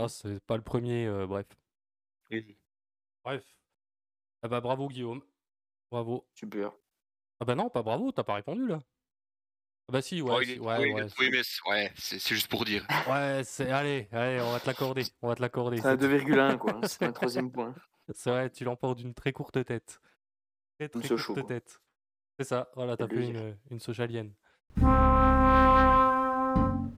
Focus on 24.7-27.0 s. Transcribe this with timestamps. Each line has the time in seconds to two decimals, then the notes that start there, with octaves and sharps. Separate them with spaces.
24.77 D1 C#2 C4
26.56 F#1